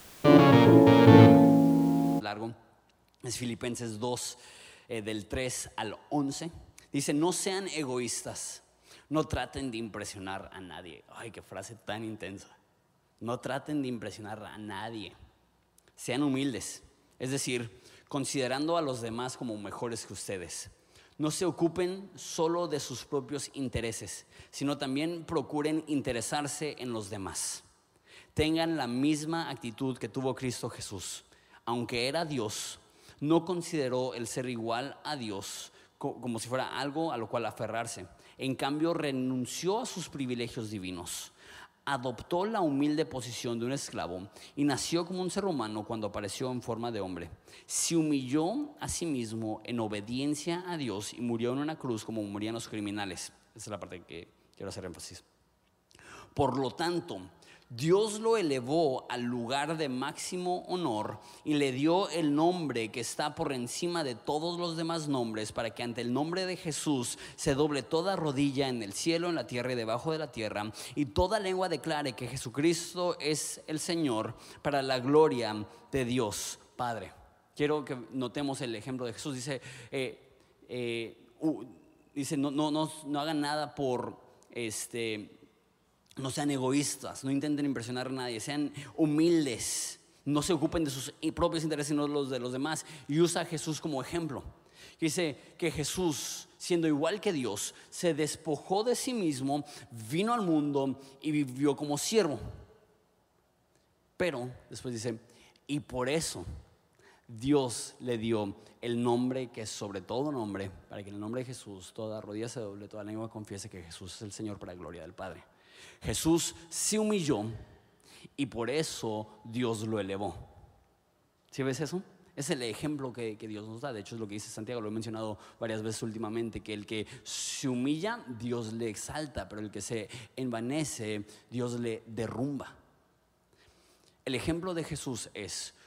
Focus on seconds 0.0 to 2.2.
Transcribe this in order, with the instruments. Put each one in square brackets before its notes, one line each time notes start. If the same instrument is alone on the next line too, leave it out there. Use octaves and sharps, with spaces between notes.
[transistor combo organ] D3 [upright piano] F3 C#4 E4 A4
[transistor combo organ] C#3
A#2
[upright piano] F3 C#4 E4 A4
[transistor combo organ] A#2
[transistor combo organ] A2 [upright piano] E3 A#3 C#4 F4